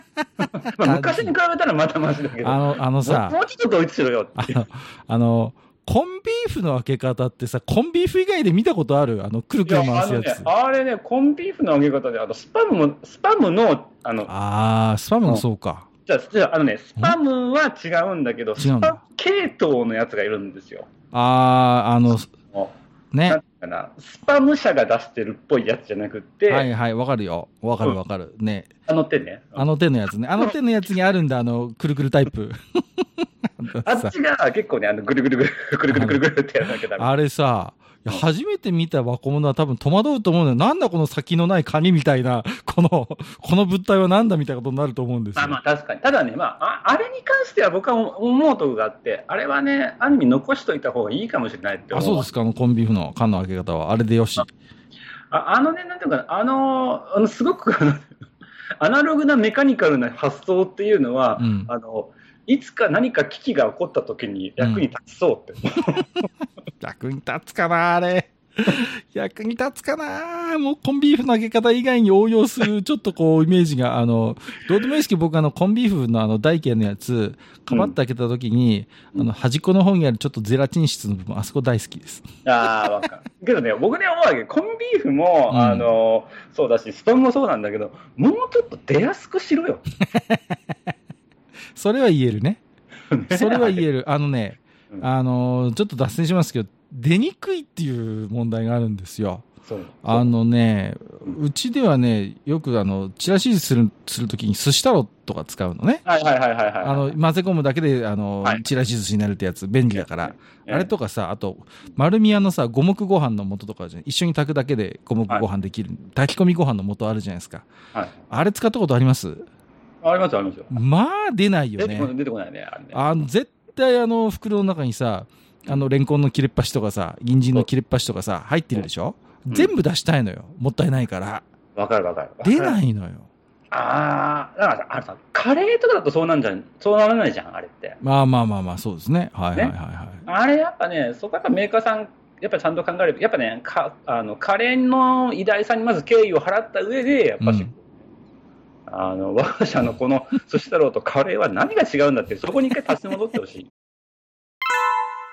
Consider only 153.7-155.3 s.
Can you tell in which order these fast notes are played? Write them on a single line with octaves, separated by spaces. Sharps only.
C6 E6 B4 A5